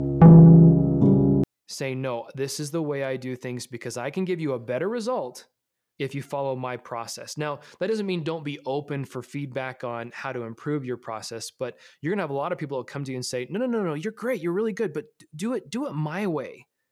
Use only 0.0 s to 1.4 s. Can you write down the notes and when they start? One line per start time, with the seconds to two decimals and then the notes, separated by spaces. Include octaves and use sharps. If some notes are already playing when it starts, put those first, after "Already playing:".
Already playing: C#2 C#3
0.21 C#2 C#3 E3 G3
1.00 C#2 C#3 G3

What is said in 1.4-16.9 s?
Say no. This is the way I do things because I can give you a better result if you follow my process. Now, that doesn't mean don't be open for feedback on how to improve your process, but you're going to have a lot of people that come to you and say, "No, no, no, no, you're great. You're really good, but do it do it my way."